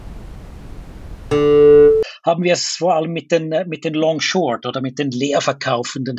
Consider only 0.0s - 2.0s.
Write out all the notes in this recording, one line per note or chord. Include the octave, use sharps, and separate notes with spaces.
D3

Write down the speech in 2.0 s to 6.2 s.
haben wir es vor allem mit den, mit den Long Short oder mit den leerverkaufenden